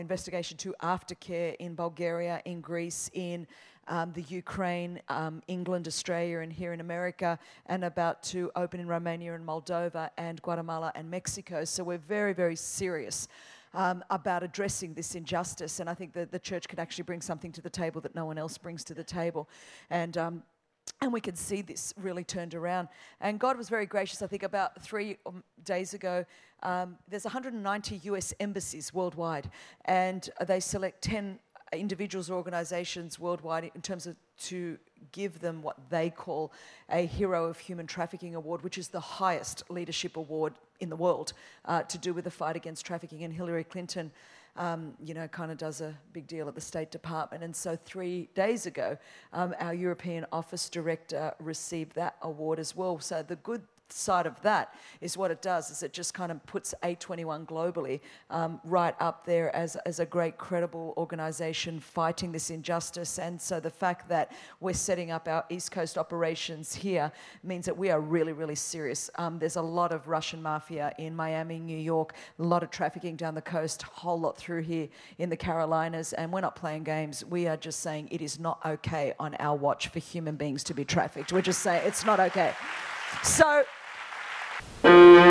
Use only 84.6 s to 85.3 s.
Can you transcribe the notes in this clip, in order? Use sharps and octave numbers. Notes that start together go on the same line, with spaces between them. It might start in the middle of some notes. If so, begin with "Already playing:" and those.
F3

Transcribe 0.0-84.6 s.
investigation to aftercare in Bulgaria, in Greece, in um, the Ukraine, um, England, Australia, and here in America, and about to open in Romania and Moldova and Guatemala and Mexico. So we're very, very serious um, about addressing this injustice. And I think that the church can actually bring something to the table that no one else brings to the table. And um, and we can see this really turned around. And God was very gracious. I think about three um, days ago, um, there's 190 US embassies worldwide, and they select 10 individuals or organizations worldwide in terms of to give them what they call a Hero of Human Trafficking Award, which is the highest leadership award in the world uh, to do with the fight against trafficking. And Hillary Clinton, um, you know, kind of does a big deal at the State Department. And so three days ago, um, our European Office Director received that award as well. So the good side of that is what it does is it just kind of puts A21 globally um, right up there as, as a great credible organization fighting this injustice. And so the fact that we're setting up our east coast operations here means that we are really really serious. Um, there's a lot of russian mafia in miami new york a lot of trafficking down the coast a whole lot through here in the carolinas. And we're not playing games. We are just saying it is not okay on our watch for human beings to be trafficked. We're just saying it's not okay. So